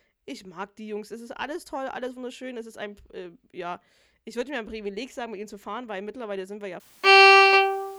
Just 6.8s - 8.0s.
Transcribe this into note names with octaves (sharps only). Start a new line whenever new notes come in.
G4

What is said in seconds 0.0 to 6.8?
ich mag die Jungs. Es ist alles toll, alles wunderschön. Es ist ein, äh, ja, ich würde mir ein Privileg sagen, mit ihnen zu fahren, weil mittlerweile sind wir ja